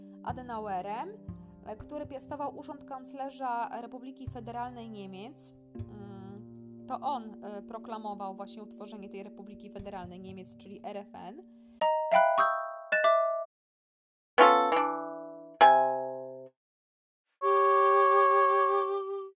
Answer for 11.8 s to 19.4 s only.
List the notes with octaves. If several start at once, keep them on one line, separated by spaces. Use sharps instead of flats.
D#5 A#5
E5 F5 G5 B5 F#6
C#6 D#6 E6 G6
D#5 F#6 A6 E7
E5 D6
B3 C#4 F4 A4
E3 D4
C3 G#5
G4 C#5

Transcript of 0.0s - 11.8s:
Adenauerem, E, który piastował urząd kanclerza Republiki Federalnej Niemiec. Mm, to on e, proklamował właśnie utworzenie tej Republiki Federalnej Niemiec, czyli RFN, e,